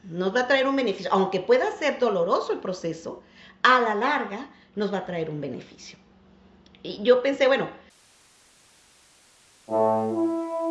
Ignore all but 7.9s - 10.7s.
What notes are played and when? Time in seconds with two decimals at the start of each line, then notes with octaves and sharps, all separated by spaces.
9.69 A2
10.12 E4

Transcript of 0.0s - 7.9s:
Nos va a traer un beneficio. Aunque pueda ser doloroso el proceso, a la larga nos va a traer un beneficio. Y yo pensé, bueno,